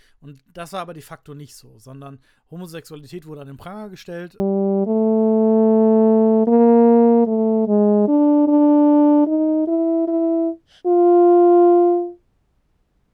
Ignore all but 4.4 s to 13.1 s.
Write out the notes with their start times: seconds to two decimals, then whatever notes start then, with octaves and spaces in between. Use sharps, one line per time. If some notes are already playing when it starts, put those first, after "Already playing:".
Already playing: G3
4.87 A3
6.48 A#3
7.27 A3
7.68 G#3
8.08 D4
8.48 D4
9.27 D#4
9.68 E4
10.08 E4
10.87 F4